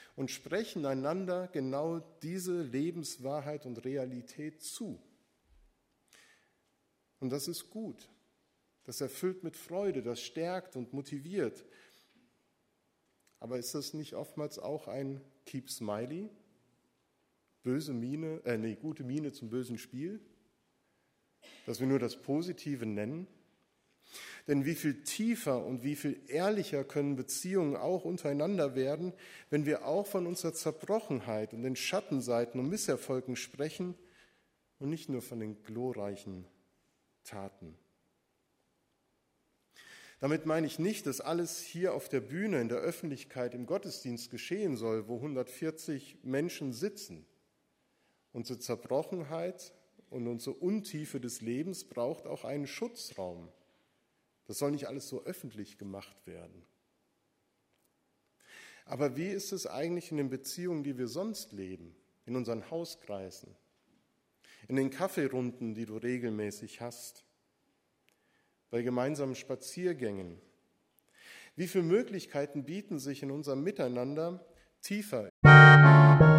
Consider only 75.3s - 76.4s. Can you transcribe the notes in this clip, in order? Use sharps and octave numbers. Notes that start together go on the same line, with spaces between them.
D3 F#4 A#4 D#5 G5
A3 C#4 F4 A4
D#3 A#4 C#5